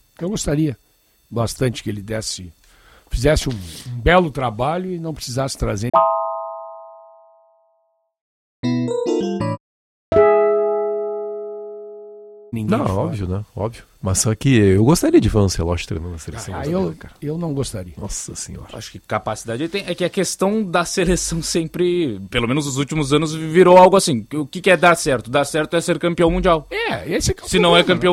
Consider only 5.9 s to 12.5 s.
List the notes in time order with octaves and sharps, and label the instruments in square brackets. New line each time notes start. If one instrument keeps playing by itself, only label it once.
[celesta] E5 G#5 A#5 C6 D#6
[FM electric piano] B2 B3 E4
A#4 B4
B3 D#4 F4 F#4 A4 A#4
G3 F4 A4
A2 E3 D4 C#5 B5 D6
[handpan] G#4 E5